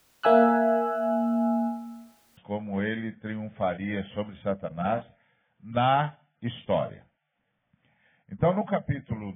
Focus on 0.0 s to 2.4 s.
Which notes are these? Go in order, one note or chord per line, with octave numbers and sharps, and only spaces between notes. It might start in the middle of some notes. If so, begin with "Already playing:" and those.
A#3 E5 G#5 E6 F#6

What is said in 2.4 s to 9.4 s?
como ele triunfaria sobre Satanás na história. Então, no capítulo